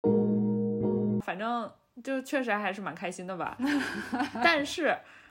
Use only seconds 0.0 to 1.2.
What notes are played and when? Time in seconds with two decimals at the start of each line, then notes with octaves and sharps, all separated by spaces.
0.04 A#2 G#3 D#4 F#4 A#4
0.81 A#2 G#3 D#4 F#4 A#4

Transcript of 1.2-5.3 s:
反正。就确实还是蛮开心的吧，但是，